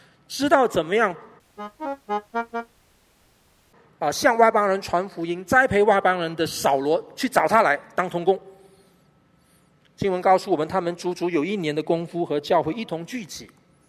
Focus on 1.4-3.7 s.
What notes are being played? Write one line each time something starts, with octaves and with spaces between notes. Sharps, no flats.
G#3 G#4
D#4
C#4
G#3 G#4
A#3 A#4
A#3 A#4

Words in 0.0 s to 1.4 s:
知道怎么样